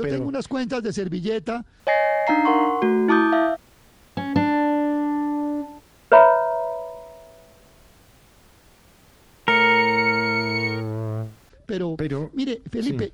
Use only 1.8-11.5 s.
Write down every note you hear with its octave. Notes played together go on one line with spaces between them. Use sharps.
C#5 D#5 G#5 A#6 C7
D4 D#4 F5 A#5 C7
A#4 F#5 C6 C#6
A3 F#4
E4 A5 D6 D#6 G6
E5 F5
C#4
D4
B4 C#5 E5 A#5 B5
A2 A#4 C#7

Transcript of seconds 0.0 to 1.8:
yo pero- tengo unas cuentas de servilleta,